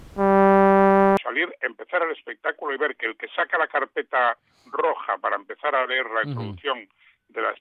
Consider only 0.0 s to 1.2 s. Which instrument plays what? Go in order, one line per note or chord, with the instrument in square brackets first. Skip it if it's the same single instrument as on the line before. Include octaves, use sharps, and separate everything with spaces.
[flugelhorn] G3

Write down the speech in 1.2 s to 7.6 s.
salir, empezar el espectáculo y ver que el que saca la carpeta roja para empezar a leer la introducción de las